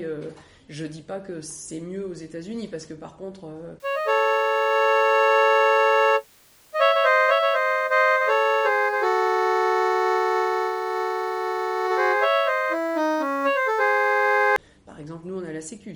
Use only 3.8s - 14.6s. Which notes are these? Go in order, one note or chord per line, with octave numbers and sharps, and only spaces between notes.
C#5
D#5
A4 C#5
D#5
C#5 E5
C#5
C5 D#5
C#5 E5
C#5
C5 D#5
C5 D#5
D#5
A4 C#5
G#4 C5
C5
F#4 A4
A4
G#4 C5
C#5 E5
C5 D#5
E4
D#4
C#4
C#5
C5
A4
G#4 C5